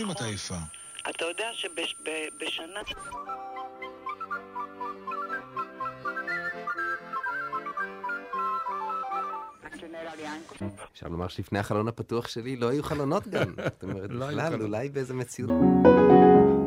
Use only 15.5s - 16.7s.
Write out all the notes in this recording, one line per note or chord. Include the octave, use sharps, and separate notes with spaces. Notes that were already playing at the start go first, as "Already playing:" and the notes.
Already playing: E2 C#5
C#3 F#3
E2 B4
G#4
C#3 F#3 F#4
G#4
C#2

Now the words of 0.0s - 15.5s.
אם אתה עייפה. אתה יודע שבשנה... אפשר לומר שלפני החלון הפתוח שלי לא היו חלונות גם. זאת אומרת, לא בכלל, אולי באיזה מציאות